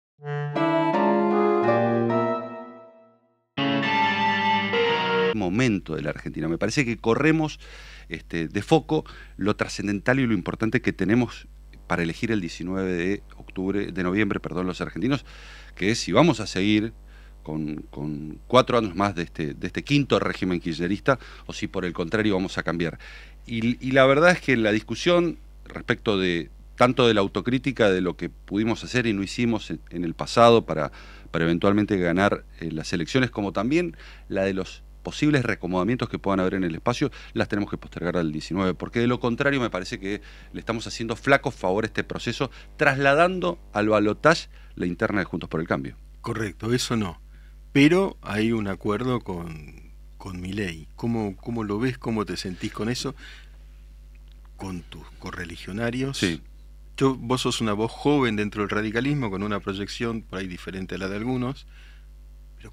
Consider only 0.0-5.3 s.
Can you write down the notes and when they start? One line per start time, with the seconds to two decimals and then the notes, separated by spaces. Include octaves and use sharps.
0.21 D3
0.55 D#3 D4 E4 E5 A5
0.93 G#3 C#4 F4 D5 A#5
1.31 D4 F#4 G#4
1.63 A#2 F#4 G4 D5 G#5
2.09 B3 A#4 E5
3.58 A2 C#3 A3
3.83 G#2 G3 A5
4.73 B3 C4 A#4
4.88 D#3 F#3